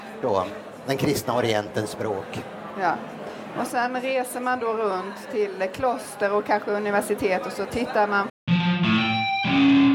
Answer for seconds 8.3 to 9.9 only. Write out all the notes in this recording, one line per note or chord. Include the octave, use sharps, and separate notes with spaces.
F3
A2
G5
G3 C#4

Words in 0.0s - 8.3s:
då den kristna orientens språk. Ja. Och sen reser man då runt till kloster och kanske universitet och så tittar man